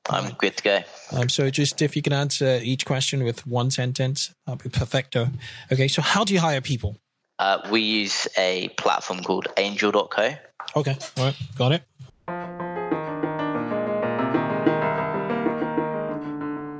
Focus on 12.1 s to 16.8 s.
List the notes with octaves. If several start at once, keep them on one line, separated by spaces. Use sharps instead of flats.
F3
F3
F3
G#4
D#3
D4
D#3
D4
A#2
G#3
G#3
A#2
C3
D#3
G#3
D#3
C2
C2
G3
A#3
D#3
D#3
D#3
G#3
D3
D3
D3
D3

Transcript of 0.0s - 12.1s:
I'm good to go. Um, so just if you can answer each question with one sentence, that'll be perfecto. Okay, so how do you hire people? Uh, we use a platform called Angel.co. Okay, all right, got it.